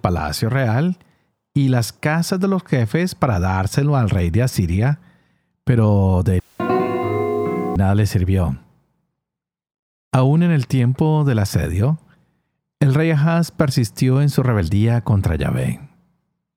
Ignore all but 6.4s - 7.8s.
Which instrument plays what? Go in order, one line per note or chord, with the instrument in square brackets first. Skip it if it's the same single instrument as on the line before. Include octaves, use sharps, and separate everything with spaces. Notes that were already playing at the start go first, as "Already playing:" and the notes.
[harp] B3 [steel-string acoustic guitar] F4
[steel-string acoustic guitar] F#4
F4
[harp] G#2
F#3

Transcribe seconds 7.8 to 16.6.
nada le sirvió. Aún en el tiempo del asedio, el rey Ahaz persistió en su rebeldía contra Yahvé.